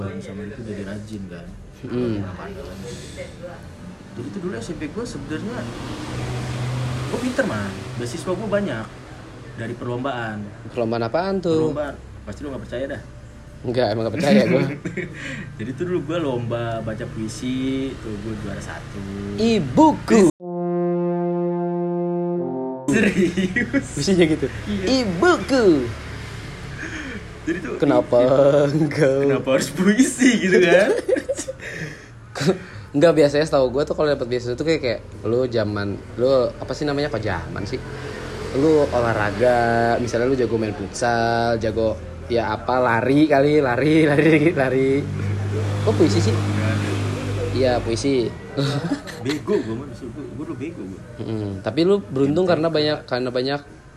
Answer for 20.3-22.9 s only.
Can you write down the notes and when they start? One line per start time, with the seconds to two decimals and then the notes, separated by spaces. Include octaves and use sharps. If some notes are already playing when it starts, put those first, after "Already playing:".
20.42 F3
22.38 C3